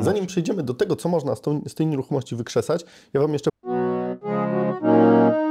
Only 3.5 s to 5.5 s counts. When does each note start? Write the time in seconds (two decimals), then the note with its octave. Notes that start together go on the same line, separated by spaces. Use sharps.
3.66 B2 F#3 B3 F#4
4.24 C#3 F3 G#3 G#4
4.52 F#4
4.68 F#4
4.81 A#2 F#3 A#3 C#4 D#4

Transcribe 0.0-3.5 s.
zanim przejdziemy do tego, co można z, tą, z tej nieruchomości wykrzesać, ja Wam jeszcze